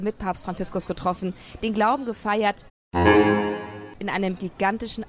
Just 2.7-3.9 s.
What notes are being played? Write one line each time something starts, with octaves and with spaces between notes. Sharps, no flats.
F2
G#2
G#2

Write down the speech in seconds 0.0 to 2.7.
mit Papst Franziskus getroffen, den Glauben gefeiert